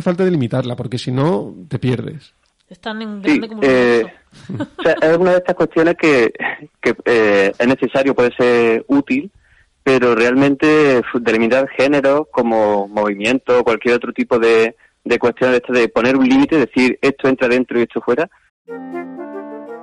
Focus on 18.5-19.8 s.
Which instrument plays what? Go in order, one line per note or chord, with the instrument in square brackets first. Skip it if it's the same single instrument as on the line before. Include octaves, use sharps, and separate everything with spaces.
[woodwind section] G2 F3 C4 [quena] A#4
[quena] F4
[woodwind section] A#2 A3 D4 [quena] F4
[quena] G4
A4
[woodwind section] E3 A#3 [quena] A#4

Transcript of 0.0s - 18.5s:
falta delimitarla, porque si no te pierdes. Es tan en Sí, grande como eh, o sea, es una de estas cuestiones que, que eh, es necesario, puede ser útil, pero realmente delimitar géneros como movimiento o cualquier otro tipo de, de cuestiones de, esto de poner un límite, decir esto entra dentro y esto fuera,